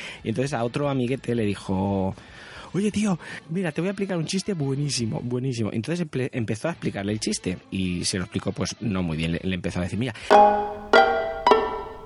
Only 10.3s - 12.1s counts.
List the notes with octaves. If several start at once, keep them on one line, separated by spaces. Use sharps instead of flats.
G#3 B4 G#5
A#4 E5 G5
A4 B5